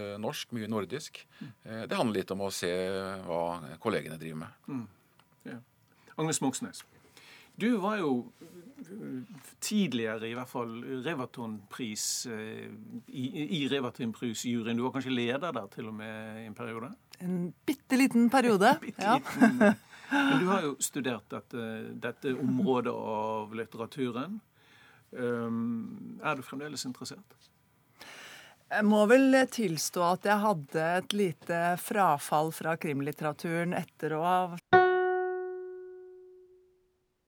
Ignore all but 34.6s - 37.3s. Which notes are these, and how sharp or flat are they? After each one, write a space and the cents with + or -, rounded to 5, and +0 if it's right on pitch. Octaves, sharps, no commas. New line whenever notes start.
F#4 -10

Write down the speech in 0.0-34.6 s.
norsk, mye nordisk. Uh, det handler litt om å se hva kollegene driver med. Mm. Ja. Agnes Moxnes, du var jo tidligere i hvert fall Revatonpris uh, i, i Revatonpris-juryen. Du var kanskje leder der til og med i en periode? En bitte liten periode, bitte ja. Liten. Men du har jo studert dette, dette området av litteraturen. Ehm, er du fremdeles interessert? Jeg må vel tilstå at jeg hadde et lite frafall fra krimlitteraturen etter å ha